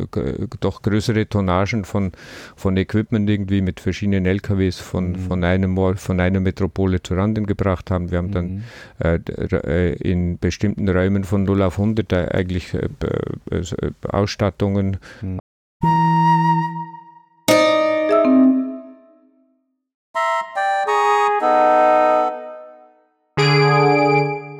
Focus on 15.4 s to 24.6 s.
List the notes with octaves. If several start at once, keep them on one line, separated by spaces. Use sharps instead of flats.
E3 A#5
D#4 C5 D5
G#4 E5 E6
C4
E5 A#5 C6
D5 G5
G#4 A#5 C#6 D#6
B3 D#4 A4
D3 G#4 D7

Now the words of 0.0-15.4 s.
doch größere Tonnagen von, von Equipment irgendwie mit verschiedenen LKWs von, mhm. von, einem, von einer Metropole zur anderen gebracht haben. Wir haben dann mhm. äh, in bestimmten Räumen von 0 auf 100 eigentlich äh, Ausstattungen mhm.